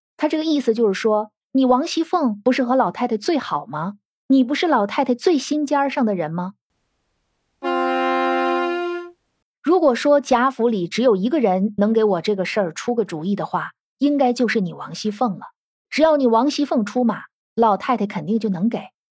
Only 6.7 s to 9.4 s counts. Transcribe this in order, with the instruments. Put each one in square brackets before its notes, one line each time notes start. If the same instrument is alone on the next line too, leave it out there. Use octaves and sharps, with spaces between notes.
[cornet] C4 [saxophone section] F4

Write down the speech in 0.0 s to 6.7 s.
她这个意思就是说，你王熙凤不是和老太太最好吗？你不是老太太最心尖上的人吗？